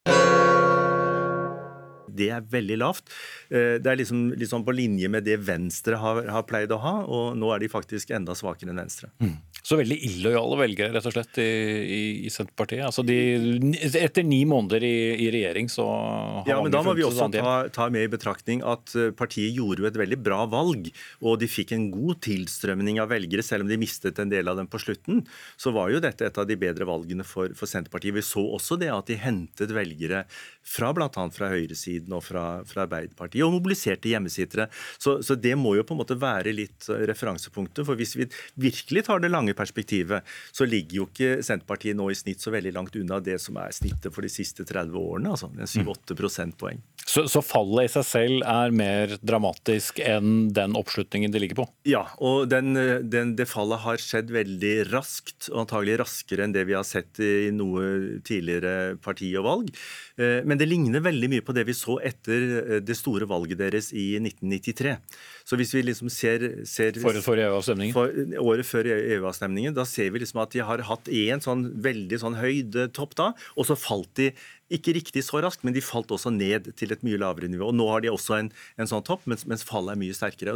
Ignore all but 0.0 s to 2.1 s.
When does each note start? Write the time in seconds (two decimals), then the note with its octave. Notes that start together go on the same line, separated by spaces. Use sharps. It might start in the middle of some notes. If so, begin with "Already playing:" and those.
0.06 F2 C#3 B4